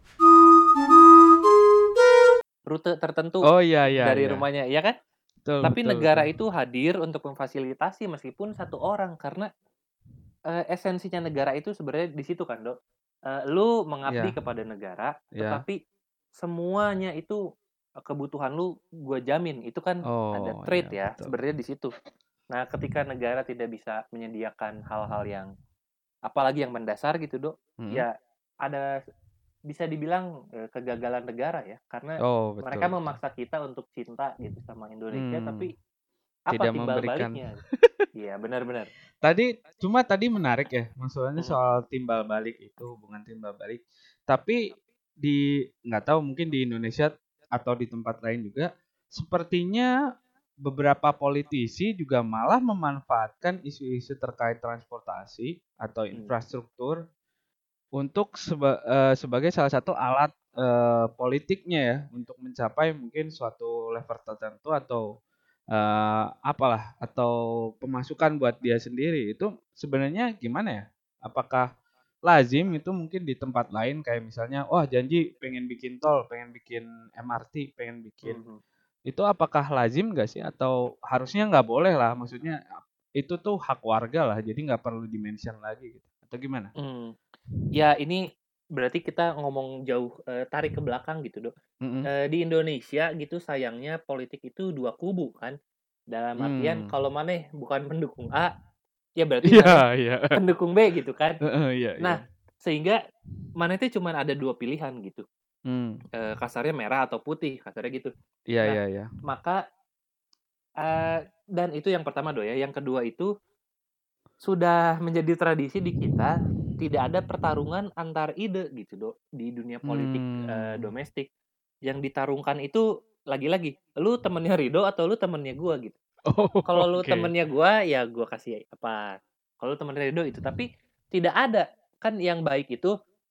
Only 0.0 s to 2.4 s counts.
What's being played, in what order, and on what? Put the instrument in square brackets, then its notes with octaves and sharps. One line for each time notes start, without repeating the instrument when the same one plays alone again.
[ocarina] E4 [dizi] D#6
[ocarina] C#4 [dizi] A5
[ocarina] E4 [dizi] D#6
[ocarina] G#4 [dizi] C6
[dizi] A#4 [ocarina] B4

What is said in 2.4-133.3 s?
rute tertentu Oh iya iya. dari iya. rumahnya ya kan Betul, tapi betul, negara betul. itu hadir untuk memfasilitasi meskipun satu orang karena eh, esensinya negara itu sebenarnya di situ kan dok Eh, lu mengabdi Iya. kepada negara Iya. tetapi semuanya itu kebutuhan lu gue jamin itu kan Oh, ada trade iya, ya betul. sebenarnya di situ nah ketika negara tidak bisa menyediakan hal-hal yang apalagi yang mendasar gitu dok Hmm. ya ada bisa dibilang eh, kegagalan negara ya karena Oh betul. mereka betul. memaksa kita untuk cinta gitu sama Indonesia Hmm. tapi apa Tidak timbal memberikan. baliknya iya benar-benar Tadi cuma tadi menarik ya, maksudnya Hmm. soal timbal balik itu hubungan timbal balik. Tapi di nggak tahu mungkin di Indonesia atau di tempat lain juga, sepertinya beberapa politisi juga malah memanfaatkan isu-isu terkait transportasi atau Hmm. Untuk seba, uh, sebagai salah satu alat uh, politiknya ya untuk mencapai mungkin suatu level tertentu atau uh, apalah atau pemasukan buat dia sendiri itu sebenarnya gimana ya? Apakah lazim itu mungkin di tempat lain kayak misalnya wah janji pengen bikin tol, pengen bikin MRT, pengen bikin mm -hmm. itu apakah lazim gak sih atau harusnya nggak boleh lah maksudnya itu tuh hak warga lah jadi nggak perlu dimention lagi gitu atau gimana? Mm ya ini berarti kita ngomong jauh uh, tarik ke belakang gitu dok. Mm-hmm. Uh, di Indonesia gitu sayangnya politik itu dua kubu kan. Dalam artian mm. kalau mana bukan pendukung A, ya berarti yeah, yeah. pendukung B gitu kan. Uh, uh, yeah, nah yeah. sehingga mana itu cuma ada dua pilihan gitu. Mm. Uh, kasarnya merah atau putih kasarnya gitu. Iya yeah, iya nah, iya. Maka uh, dan itu yang pertama do ya. Yang kedua itu sudah menjadi tradisi di kita tidak ada pertarungan antar ide gitu dok di dunia politik hmm. uh, domestik yang ditarungkan itu lagi-lagi lu temennya Rido atau lu temennya gua gitu oh, kalau lu okay. temennya gua ya gua kasih apa kalau lu temennya Rido itu tapi tidak ada kan yang baik itu